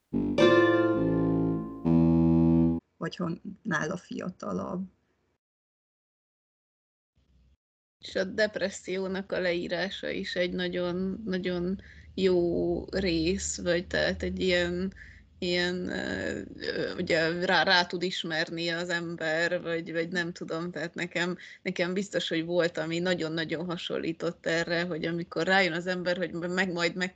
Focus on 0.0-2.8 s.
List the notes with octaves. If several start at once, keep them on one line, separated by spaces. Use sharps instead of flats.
G1
A2 F4 C5 D5
A1
E2